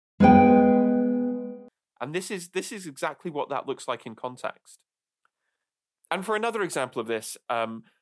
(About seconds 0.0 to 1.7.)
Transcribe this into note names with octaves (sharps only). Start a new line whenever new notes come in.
G#3 B3 B4 G5